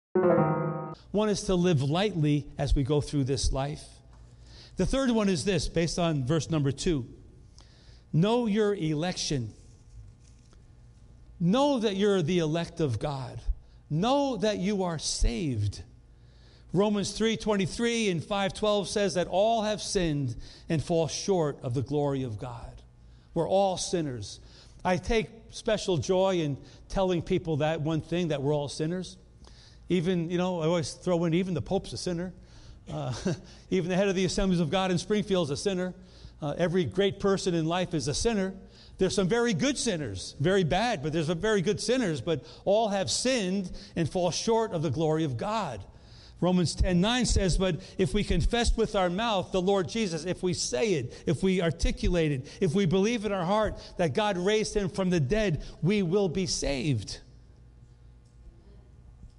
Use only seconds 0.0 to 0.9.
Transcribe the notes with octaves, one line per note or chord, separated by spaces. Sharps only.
F#3
F3
E3
D#3